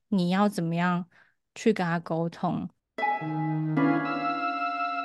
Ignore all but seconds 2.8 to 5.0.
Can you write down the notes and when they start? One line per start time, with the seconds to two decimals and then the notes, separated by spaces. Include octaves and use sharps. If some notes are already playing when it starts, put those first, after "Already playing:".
2.98 E5 G#5
3.21 D#3
3.77 C#4 D4 E4 B4 F5 G#5
4.05 F5 E6